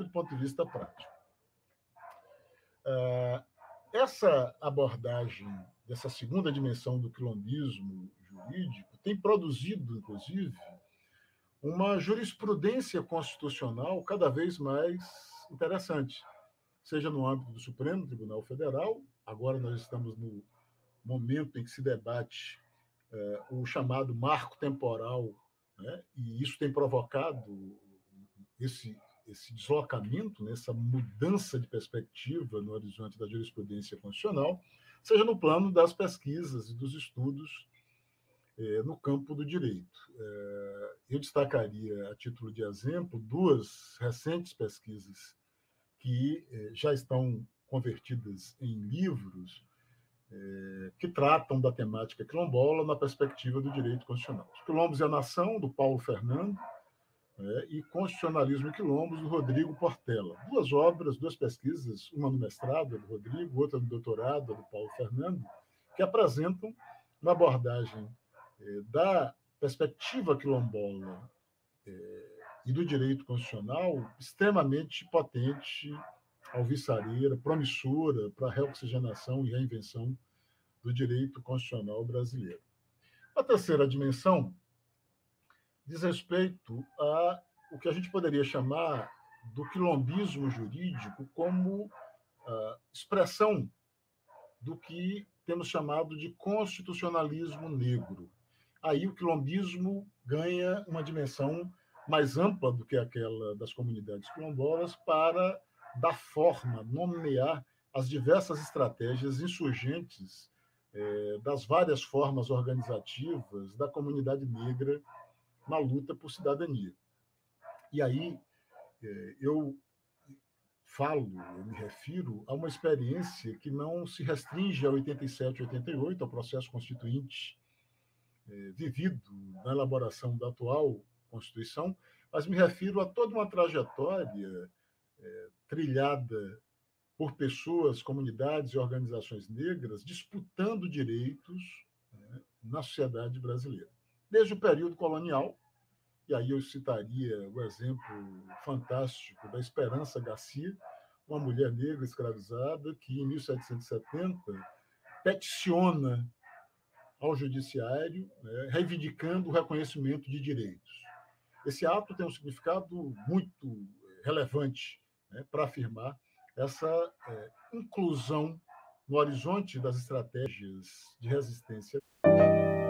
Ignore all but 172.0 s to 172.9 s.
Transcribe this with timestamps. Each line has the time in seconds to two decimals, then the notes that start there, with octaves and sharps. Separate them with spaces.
172.24 G2 E3 G3 D5
172.40 D#5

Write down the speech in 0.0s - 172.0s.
e do ponto de vista prático. Ah, essa abordagem dessa segunda dimensão do quilombismo jurídico tem produzido, inclusive, uma jurisprudência constitucional cada vez mais interessante, seja no âmbito do Supremo Tribunal Federal, agora nós estamos no momento em que se debate é, o chamado marco temporal, né? e isso tem provocado esse, esse deslocamento, né? essa mudança de perspectiva no horizonte da jurisprudência constitucional, seja no plano das pesquisas e dos estudos é, no campo do direito. É, eu destacaria, a título de exemplo, duas recentes pesquisas que é, já estão convertidas em livros é, que tratam da temática quilombola na perspectiva do direito constitucional. Os Quilombos e a Nação, do Paulo Fernando, é, e Constitucionalismo e Quilombos, do Rodrigo Portela. Duas obras, duas pesquisas, uma no mestrado, do Rodrigo, outra no doutorado, do Paulo Fernando, que apresentam uma abordagem é, da perspectiva quilombola e do direito constitucional extremamente potente alvissareira, promissora para a reoxigenação e reinvenção do direito constitucional brasileiro. A terceira dimensão diz respeito a o que a gente poderia chamar do quilombismo jurídico como uh, expressão do que temos chamado de constitucionalismo negro. Aí o quilombismo ganha uma dimensão mais ampla do que aquela das comunidades quilombolas para dar forma, nomear as diversas estratégias insurgentes é, das várias formas organizativas da comunidade negra na luta por cidadania. E aí é, eu falo, eu me refiro a uma experiência que não se restringe a 87, 88, ao processo constituinte é, vivido na elaboração da atual Constituição, mas me refiro a toda uma trajetória é, trilhada por pessoas, comunidades e organizações negras disputando direitos né, na sociedade brasileira. Desde o período colonial, e aí eu citaria o exemplo fantástico da Esperança Garcia, uma mulher negra escravizada que, em 1770, peticiona ao judiciário, né, reivindicando o reconhecimento de direitos. Esse ato tem um significado muito relevante né, para afirmar essa é, inclusão no horizonte das estratégias de resistência